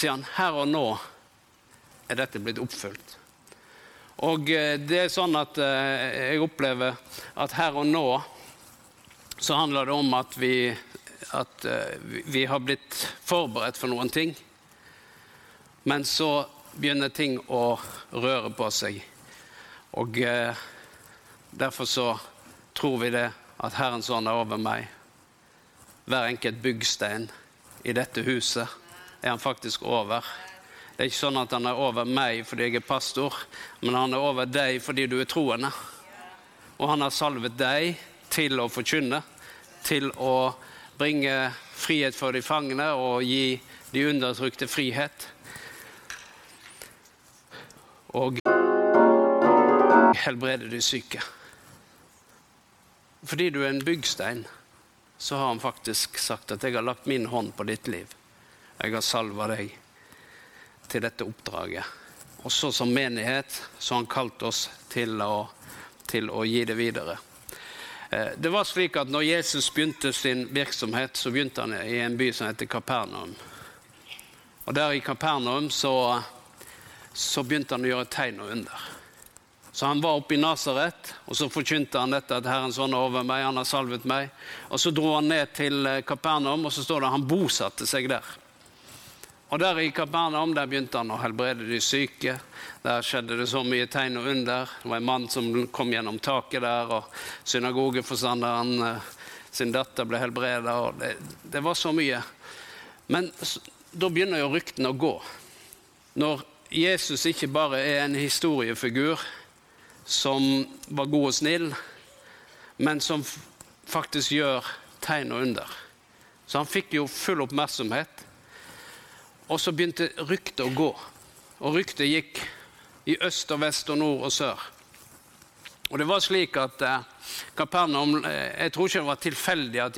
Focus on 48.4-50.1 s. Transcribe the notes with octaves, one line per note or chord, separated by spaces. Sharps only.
G#3 C4 F4 F#4
G3 A#3 C#4 F4
F#3 B3 D4 F4
A4
G#4
G4
F#3 A#3 C#4 E4 F#4